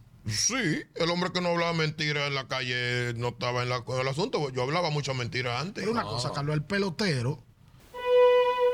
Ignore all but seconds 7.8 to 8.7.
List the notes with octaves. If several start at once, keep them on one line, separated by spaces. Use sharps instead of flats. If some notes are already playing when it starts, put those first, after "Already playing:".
B4